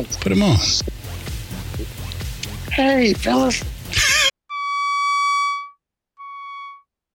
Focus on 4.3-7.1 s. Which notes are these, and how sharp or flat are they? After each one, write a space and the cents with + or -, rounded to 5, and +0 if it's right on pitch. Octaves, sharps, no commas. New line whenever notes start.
C#6 +45
C#6 +20